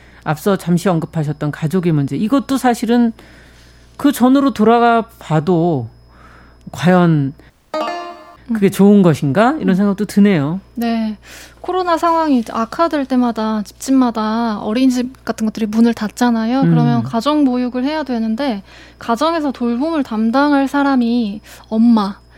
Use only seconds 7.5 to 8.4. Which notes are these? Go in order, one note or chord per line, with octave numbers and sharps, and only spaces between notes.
D#4
A#3
F4